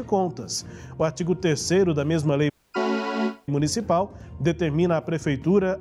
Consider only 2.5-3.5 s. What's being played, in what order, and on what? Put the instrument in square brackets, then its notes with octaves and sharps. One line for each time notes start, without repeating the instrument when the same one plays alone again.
[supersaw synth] A3 C#4 F#4 B5 F6 D#7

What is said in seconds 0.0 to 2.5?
contas. O artigo 3 da mesma lei